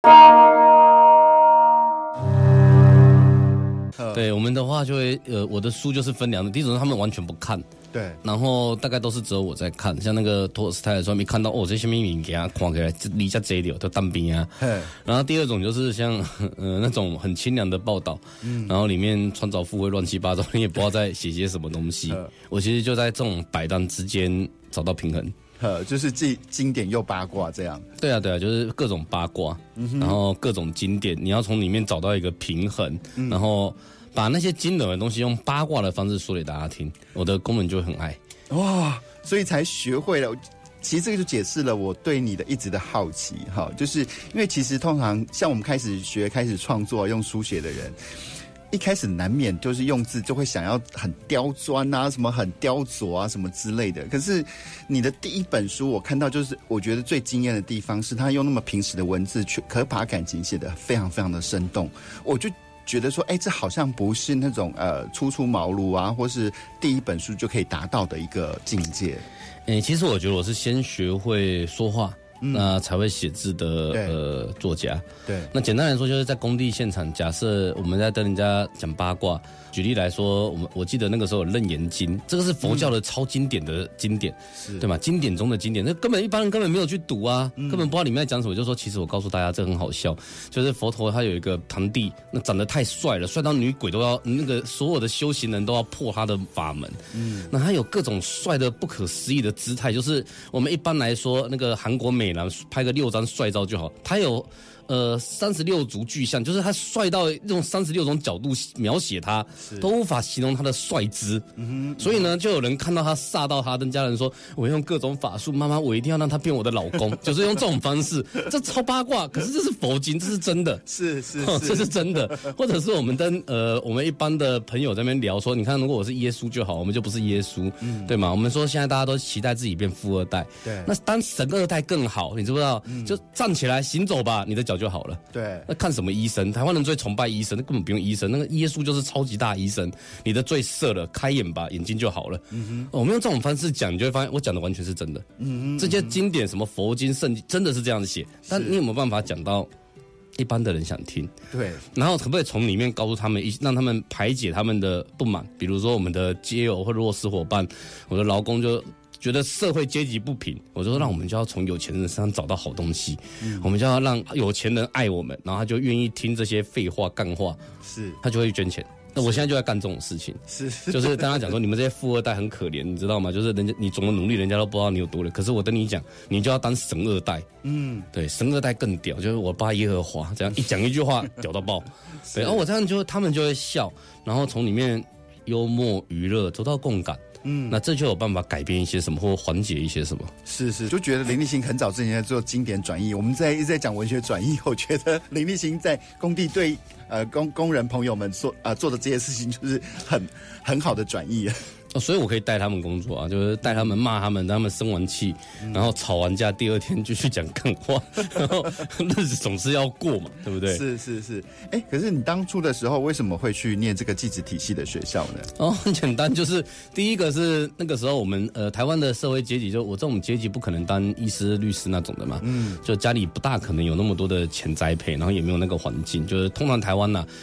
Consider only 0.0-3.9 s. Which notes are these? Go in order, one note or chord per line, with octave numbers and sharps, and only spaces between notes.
A#3 D#4 F5
G2 C3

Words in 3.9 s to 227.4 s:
对我们的话就会呃，我的书就是分两种，第一种他们完全不看。对，然后大概都是只有我在看，像那个托尔斯泰的时候，没看到哦，这些秘密给他框起来，离家这里都当兵啊。然后第二种就是像呃那种很清凉的报道，嗯，然后里面穿凿附会乱七八糟，你也不知道在写些什么东西。我其实就在这种摆荡之间找到平衡，呃，就是既经典又八卦这样。对啊，对啊，就是各种八卦，然后各种经典，你要从里面找到一个平衡，然后。把那些惊人的东西用八卦的方式说给大家听，我的工人就很爱哇，所以才学会了。其实这个就解释了我对你的一直的好奇哈，就是因为其实通常像我们开始学、开始创作用书写的人，一开始难免就是用字就会想要很刁钻啊，什么很雕琢啊，什么之类的。可是你的第一本书，我看到就是我觉得最惊艳的地方是，他用那么平实的文字去，可把感情写得非常非常的生动，我就。觉得说，哎，这好像不是那种呃初出茅庐啊，或是第一本书就可以达到的一个境界。哎，其实我觉得我是先学会说话。嗯、那才会写字的呃作家，对。那简单来说，就是在工地现场，假设我们在跟人家讲八卦。举例来说，我们我记得那个时候有《楞严经》，这个是佛教的超经典的经典，对吗？经典中的经典，那根本一般人根本没有去读啊，嗯、根本不知道里面在讲什么。就说其实我告诉大家，这很好笑，就是佛陀他有一个堂弟，那长得太帅了，帅到女鬼都要那个所有的修行人都要破他的法门。嗯，那他有各种帅的不可思议的姿态，就是我们一般来说那个韩国美。拍个六张帅照就好，他有。呃，三十六足巨象，就是他帅到用三十六种角度描写他，都无法形容他的帅姿。嗯哼，所以呢，就有人看到他煞到他，跟家人说：“我用各种法术，妈妈，我一定要让他变我的老公。”就是用这种方式，这超八卦。可是这是佛经，这是真的，是是，是，这是真的。或者是我们跟呃，我们一般的朋友在那边聊说：“你看，如果我是耶稣就好，我们就不是耶稣，嗯，对吗？我们说现在大家都期待自己变富二代，对，那当神二代更好，你知不知道？就站起来行走吧，你的脚就好了。对，那看什么医生？台湾人最崇拜医生，那根本不用医生。那个耶稣就是超级大医生，你的罪赦了，开眼吧，眼睛就好了。嗯哼，我们用这种方式讲，你就会发现我讲的完全是真的。嗯哼，这些经典什么佛经、圣经，真的是这样子写。但你有没有办法讲到一般的人想听？对，然后可不可以从里面告诉他们一，让他们排解他们的不满？比如说我们的街友或弱势伙伴，我的劳工就。觉得社会阶级不平，我就说，让我们就要从有钱人身上找到好东西，嗯、我们就要让有钱人爱我们，然后他就愿意听这些废话干话，是，他就会捐钱。那我现在就在干这种事情，是，就是跟他讲说，你们这些富二代很可怜，你知道吗？就是人家你怎么努力，人家都不知道你有多累。可是我跟你讲，你就要当神二代，嗯，对，神二代更屌，就是我爸耶和华这样一讲一句话，屌到爆。对，然后我这样就他们就会笑，然后从里面幽默娱乐，走到共感。嗯，那这就有办法改变一些什么，或缓解一些什么。是是，就觉得林立行很早之前在做经典转译，我们在一直在讲文学转译，我觉得林立行在工地对呃工工人朋友们做啊、呃、做的这些事情，就是很很好的转译。哦，所以我可以带他们工作啊，就是带他们骂他们，让他们生完气，然后吵完架，第二天就去讲干话，然后日子总是要过嘛，对不对？是是是，哎、欸，可是你当初的时候为什么会去念这个技职体系的学校呢？哦，很简单，就是第一个是那个时候我们呃台湾的社会阶级，就我这种阶级不可能当医师、律师那种的嘛，嗯，就家里不大可能有那么多的钱栽培，然后也没有那个环境，就是通常台湾呐、啊，